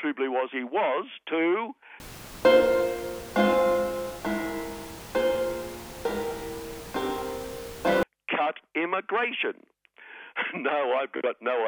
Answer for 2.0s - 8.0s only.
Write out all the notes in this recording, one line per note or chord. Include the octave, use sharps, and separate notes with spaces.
A#3 F4 C5
G#3 C4 F4 C5
G#3 E4 A#4
A#3 F4 G#4 C5
G#3 E4 G4 A#4
C4 G4 A#4
E3 G3 C4 F4 C5